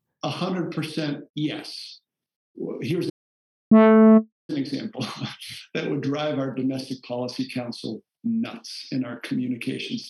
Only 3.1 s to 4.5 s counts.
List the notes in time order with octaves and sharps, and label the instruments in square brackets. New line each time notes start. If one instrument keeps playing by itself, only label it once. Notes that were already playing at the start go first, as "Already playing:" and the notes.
[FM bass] A3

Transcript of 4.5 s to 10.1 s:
an example that would drive our domestic policy council nuts and our communications